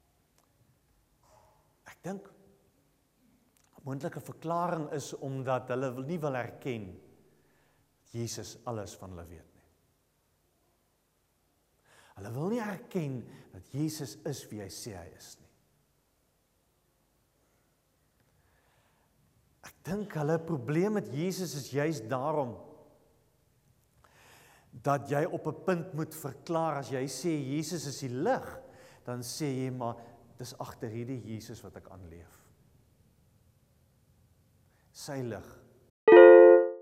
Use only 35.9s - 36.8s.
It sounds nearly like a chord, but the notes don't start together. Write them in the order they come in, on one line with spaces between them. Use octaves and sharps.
A4 F4 C5